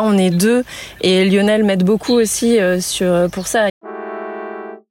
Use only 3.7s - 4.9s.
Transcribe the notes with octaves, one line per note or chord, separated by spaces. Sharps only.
G#3 A3 E4 F#4 G4